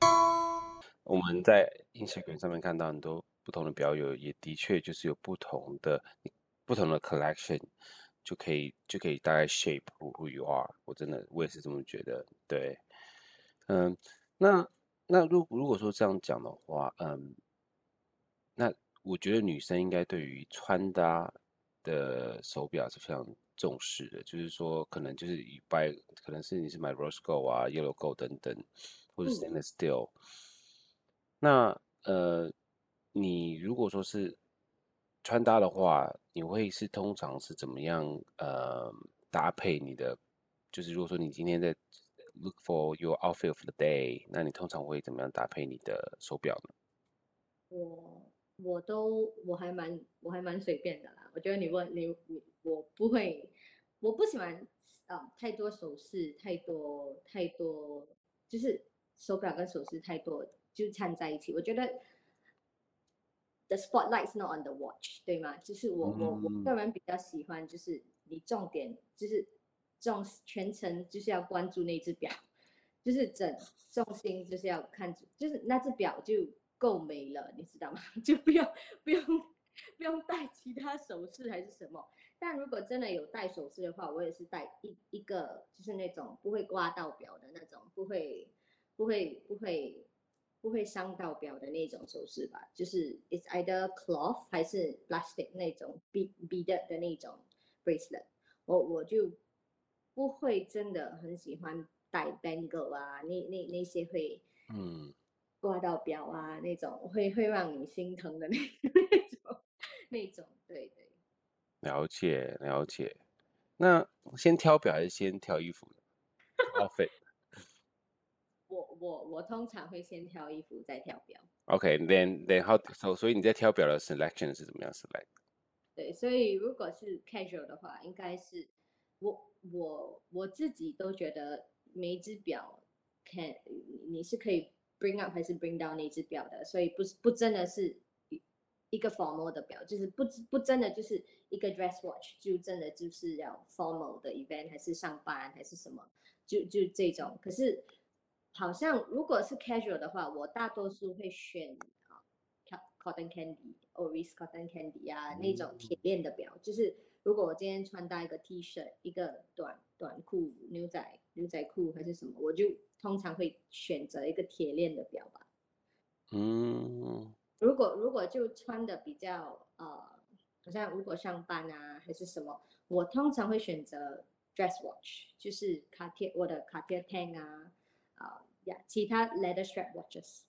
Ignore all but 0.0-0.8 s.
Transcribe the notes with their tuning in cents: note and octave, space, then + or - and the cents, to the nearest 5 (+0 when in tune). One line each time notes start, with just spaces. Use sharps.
E4 +30 C#6 +0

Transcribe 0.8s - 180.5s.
我们在 Instagram 上面看到很多不同的表友，也的确就是有不同的 不同的 collection，就可以就可以大概 shape who who you are。我真的我也是这么觉得。对，嗯，那那如如果说这样讲的话，嗯，那我觉得女生应该对于穿搭的手表是非常 重视的，就是说，可能就是以 buy，可能是你是买 rose gold 啊，yellow gold 等等，或者 stainless steel。嗯、那呃，你如果说是穿搭的话，你会是通常是怎么样呃搭配你的？就是如果说你今天在 look for your outfit of the day，那你通常会怎么样搭配你的手表呢？我我都我还蛮我还蛮随便的啦。我觉得你问你你。我不会，我不喜欢啊、呃，太多首饰，太多太多，就是手表跟首饰太多就掺在一起。我觉得 the spotlight is not on the watch，对吗？就是我、嗯、我我个人比较喜欢，就是你重点就是重全程就是要关注那只表，就是整重心就是要看，就是那只表就够美了，你知道吗？就不用不用。不用戴其他首饰还是什么，但如果真的有戴首饰的话，我也是戴一一个，就是那种不会刮到表的那种，不会不会不会 不会伤到表的那种首饰吧，就是 it's either cloth 还是 plastic 那种 bead beaded 的那种 bracelet，我我就 不会真的很喜欢戴 bangle 啊，那那那些会 嗯刮到表啊那种会会让你心疼的那 那种。那种对对，了解了解。那先挑表还是先挑衣服？outfit。我我我通常会先挑衣服再挑表。OK，then then how so？所以你在挑表的 selection 是怎么样 select？对，所以如果是 casual 的话，应该是 我我我自己都觉得每一只表看 你是可以 bring up 还是 bring down 那只表的，所以不是不真的是。一个 formal 的表，就是不不真的就是一个 dress watch，就真的就是要 formal 的 event，还是上班还是什么，就就这种。可是 好像如果是 casual 的话，我大多数会选啊，cotton candy，Oris cotton candy 啊，那种铁链的表。就是如果我今天穿搭一个 T 恤，一个短短裤、牛仔牛仔裤还是什么，我就 通常会选择一个铁链的表吧。嗯。如果如果就穿的比较呃，好像如果上班啊还是什么，我通常会选择 dress watch，就是卡贴我的卡贴 Tank 啊 啊呀，其他 leather strap watches。